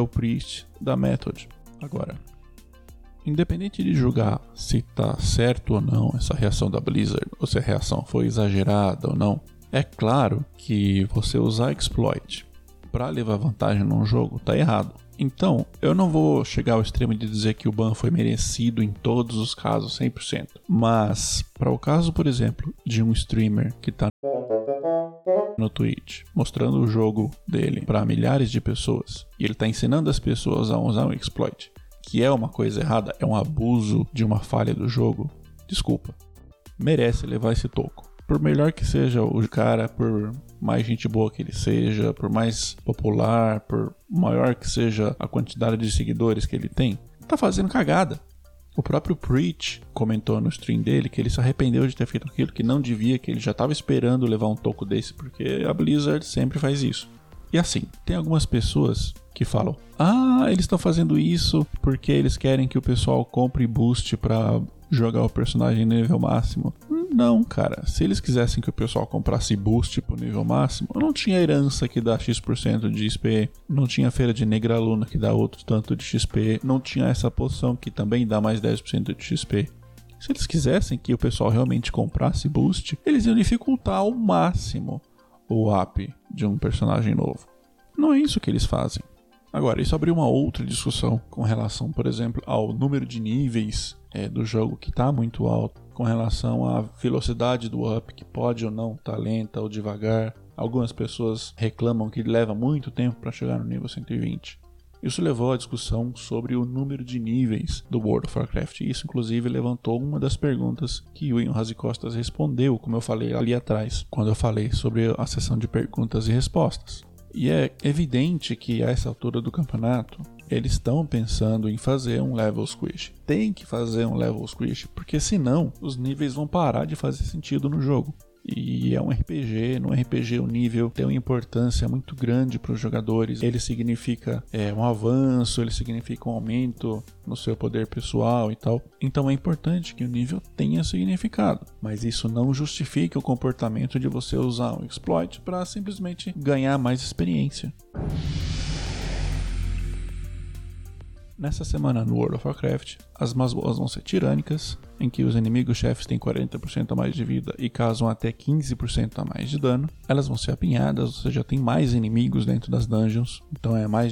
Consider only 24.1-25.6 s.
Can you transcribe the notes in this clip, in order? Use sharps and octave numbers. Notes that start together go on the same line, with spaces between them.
C#3
B2
A2
C#3
E3
F#3
G#3